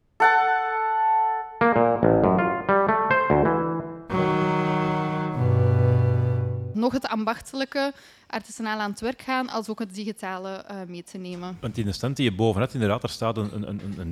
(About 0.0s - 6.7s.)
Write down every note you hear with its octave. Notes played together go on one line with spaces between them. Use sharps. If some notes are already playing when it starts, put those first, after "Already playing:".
A4 F#5 A5
A#3
A#2
A1
F#2
F4
G3
A3
C5
D2
E3
D#3 F#3
G2 B2